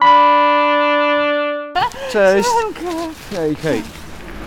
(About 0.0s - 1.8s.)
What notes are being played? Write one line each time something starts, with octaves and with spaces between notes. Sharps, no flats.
D4 B5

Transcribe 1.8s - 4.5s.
Cześć! Hej, hej.